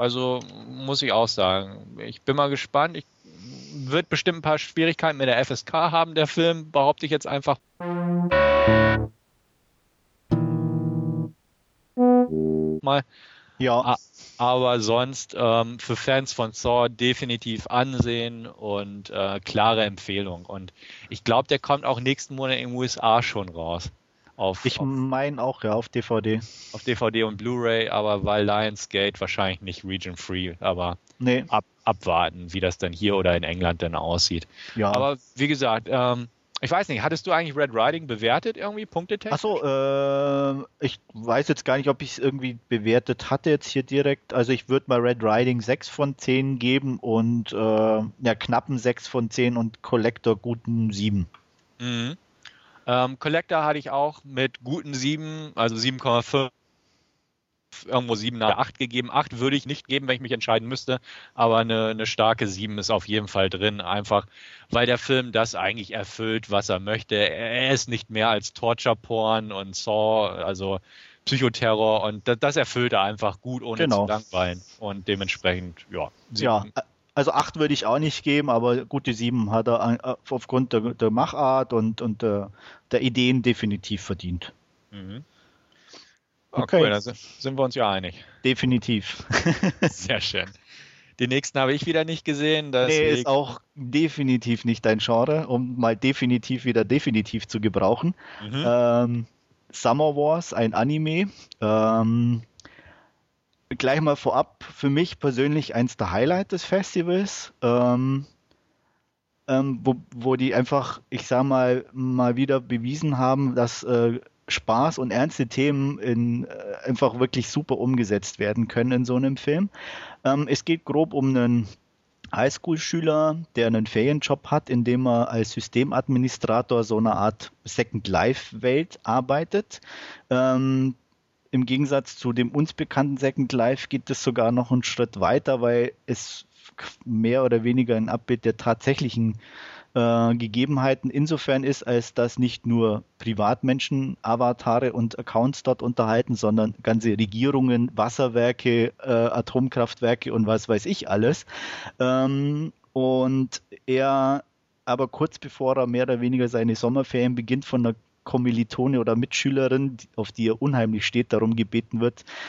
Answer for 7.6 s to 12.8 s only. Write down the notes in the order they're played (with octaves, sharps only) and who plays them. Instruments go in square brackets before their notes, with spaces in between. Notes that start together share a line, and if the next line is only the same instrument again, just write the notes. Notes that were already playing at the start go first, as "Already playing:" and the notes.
[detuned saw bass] F3
[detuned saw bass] D2 [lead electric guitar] E4 F#4 [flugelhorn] C#5
[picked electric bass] A2
[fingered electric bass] A#2 D#3 E3
[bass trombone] B3
D#2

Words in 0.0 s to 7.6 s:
Also muss ich auch sagen, ich bin mal gespannt. Ich wird bestimmt ein paar Schwierigkeiten mit der FSK haben, der Film, behaupte ich jetzt einfach